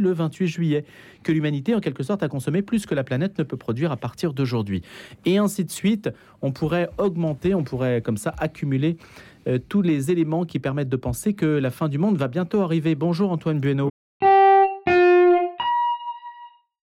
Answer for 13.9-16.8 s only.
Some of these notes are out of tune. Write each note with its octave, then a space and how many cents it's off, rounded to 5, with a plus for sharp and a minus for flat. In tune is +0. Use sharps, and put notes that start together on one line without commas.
G4 -10
F4 +30
A#5 +45